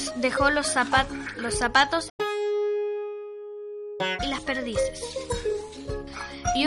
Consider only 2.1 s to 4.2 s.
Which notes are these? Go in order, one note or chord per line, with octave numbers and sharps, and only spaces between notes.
G#4
F#3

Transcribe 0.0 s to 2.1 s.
dejó los zapatos